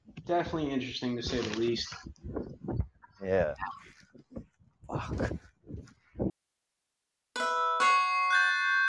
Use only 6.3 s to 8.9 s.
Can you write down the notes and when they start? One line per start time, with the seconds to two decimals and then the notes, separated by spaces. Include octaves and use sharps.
7.36 B4 E5
7.80 C#5 F#5 C#6 C7
8.30 F#6 G6 A6